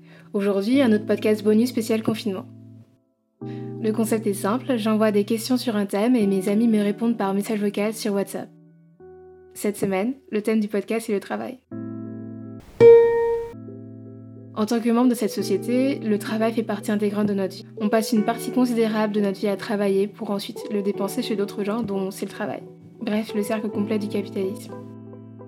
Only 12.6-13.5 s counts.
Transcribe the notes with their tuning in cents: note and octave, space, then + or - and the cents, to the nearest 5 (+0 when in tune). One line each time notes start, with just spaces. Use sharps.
A#4 -5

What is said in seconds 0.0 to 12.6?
Aujourd'hui, un autre podcast bonus spécial confinement. Le concept est simple, j'envoie des questions sur un thème et mes amis me répondent par message vocal sur WhatsApp. Cette semaine, le thème du podcast est le travail.